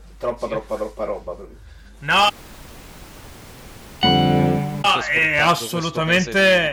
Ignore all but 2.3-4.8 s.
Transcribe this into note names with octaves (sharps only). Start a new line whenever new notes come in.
F2 D3 G3 F#5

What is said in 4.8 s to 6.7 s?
è mese assolutamente...